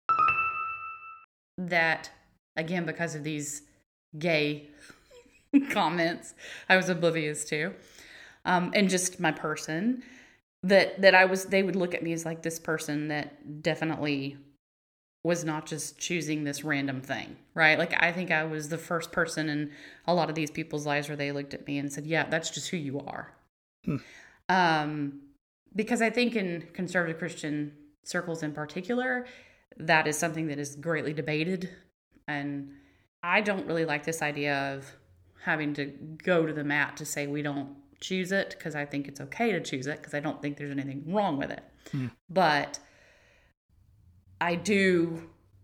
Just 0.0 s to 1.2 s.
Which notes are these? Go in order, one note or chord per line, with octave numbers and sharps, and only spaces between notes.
E6
D#6
E7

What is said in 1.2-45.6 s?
that, again, because of these gay comments, I was oblivious to, um, and just my person that that I was they would look at me as like this person that definitely was not just choosing this random thing, right? Like I think I was the first person in a lot of these people's lives where they looked at me and said, "Yeah, that's just who you are." Hmm. Um, because I think in conservative Christian circles in particular, that is something that is greatly debated, and I don't really like this idea of having to go to the mat to say we don't choose it because I think it's okay to choose it because I don't think there's anything wrong with it. Hmm. But I do